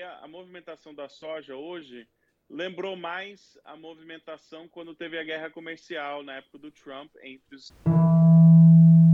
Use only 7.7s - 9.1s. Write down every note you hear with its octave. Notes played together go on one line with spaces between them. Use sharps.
E3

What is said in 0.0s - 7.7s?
a movimentação da soja hoje lembrou mais a movimentação quando teve a guerra comercial na época do Trump entre os